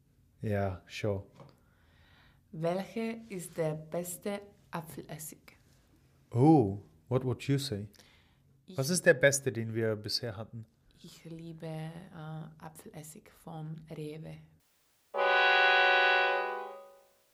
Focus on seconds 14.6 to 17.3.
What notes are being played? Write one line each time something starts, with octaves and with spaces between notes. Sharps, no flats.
G#3 F#4 G4 B4 C#5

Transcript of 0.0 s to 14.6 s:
Ja, show. Welche ist der beste Apfelessig? Oh, what would you say? Ich, Was ist der beste, den wir bisher hatten? ich liebe äh, Apfelessig von Rewe